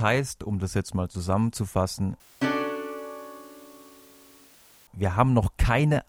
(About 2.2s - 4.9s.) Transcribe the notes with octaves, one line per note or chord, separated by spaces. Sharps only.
C#4 D4 F#4 A4 D5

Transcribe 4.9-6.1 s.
wir haben noch keine